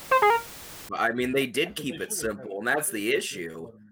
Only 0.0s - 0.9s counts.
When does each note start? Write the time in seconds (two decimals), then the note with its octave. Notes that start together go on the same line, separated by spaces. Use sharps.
0.11 C5
0.22 G#4
0.30 A#4